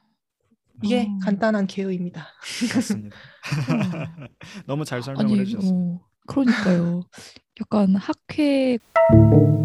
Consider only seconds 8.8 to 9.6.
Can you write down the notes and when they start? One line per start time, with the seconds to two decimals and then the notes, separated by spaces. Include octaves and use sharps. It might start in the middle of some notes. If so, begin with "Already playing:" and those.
8.96 E5 A#5
9.09 D2 A2
9.32 D3 D#3